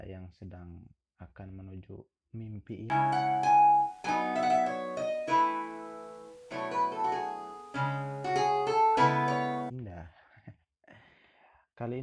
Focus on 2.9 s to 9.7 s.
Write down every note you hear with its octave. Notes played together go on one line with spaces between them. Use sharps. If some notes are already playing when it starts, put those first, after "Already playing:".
Already playing: C#3 G#3 C#4 E4
F#5
G#5
F#3 B3 D#4 G#5
E5
F#5
E5
C#5
D#5
E3 A3 E4 B4
B2 F#3 A3 E4 C#5
B4
A4
F#4
G#4
C#3 G#3 C#4
F#4
G#4
A4
C#3 G#3 B3 E4 B4
C#5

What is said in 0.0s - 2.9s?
yang sedang akan menuju mimpi